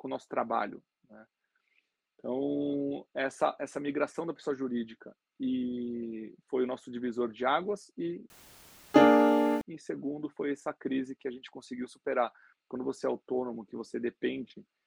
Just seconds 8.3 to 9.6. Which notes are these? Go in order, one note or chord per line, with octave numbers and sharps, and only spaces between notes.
A#3 D4 G#4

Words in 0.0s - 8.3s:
com o nosso trabalho. Né? Então, essa, essa migração da pessoa jurídica e foi o nosso divisor de águas e